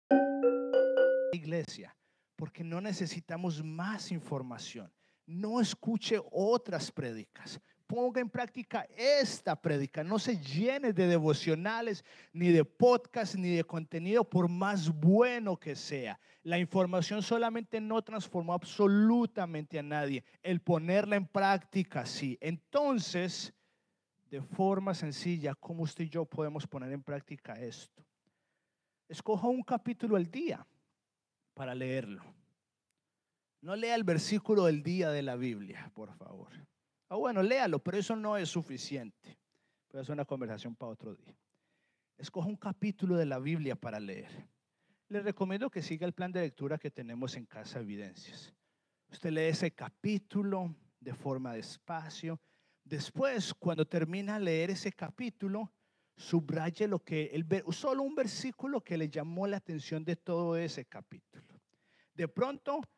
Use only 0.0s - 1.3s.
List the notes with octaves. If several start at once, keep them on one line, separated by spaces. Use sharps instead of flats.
C#4 C#5
B4
C5
C5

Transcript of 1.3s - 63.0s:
iglesia? Porque no necesitamos más información. No escuche otras prédicas ponga en práctica esta prédica. No se llene de devocionales, ni de podcast, ni de contenido, por más bueno que sea. La información solamente no transformó absolutamente a nadie. El ponerla en práctica, sí. Entonces, de forma sencilla, ¿cómo usted y yo podemos poner en práctica esto? Escoja un capítulo al día para leerlo. No lea el versículo del día de la Biblia, por favor. Ah, bueno, léalo, pero eso no es suficiente. Ser una conversación para otro día. Escoja un capítulo de la Biblia para leer. Le recomiendo que siga el plan de lectura que tenemos en Casa Evidencias. Usted lee ese capítulo de forma despacio. Después, cuando termina de leer ese capítulo, subraye lo que solo un versículo que le llamó la atención de todo ese capítulo. De pronto